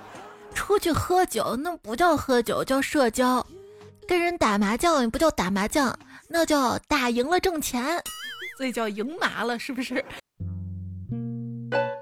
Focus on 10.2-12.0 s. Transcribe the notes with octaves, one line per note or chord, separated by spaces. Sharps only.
F#2 E3
B2 A#3
B4 C#5 A5